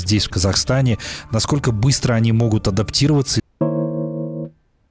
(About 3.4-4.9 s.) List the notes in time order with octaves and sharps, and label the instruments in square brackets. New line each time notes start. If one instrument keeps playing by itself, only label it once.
[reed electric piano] D#3 A#3 E4 A#4 C5 C#5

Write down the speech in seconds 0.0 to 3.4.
здесь, в Казахстане, насколько быстро они могут адаптироваться